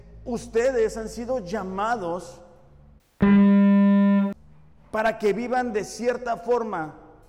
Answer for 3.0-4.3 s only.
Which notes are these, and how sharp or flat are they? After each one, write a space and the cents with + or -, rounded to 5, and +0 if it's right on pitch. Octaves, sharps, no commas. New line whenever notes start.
G3 +35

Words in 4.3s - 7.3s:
para que vivan de cierta forma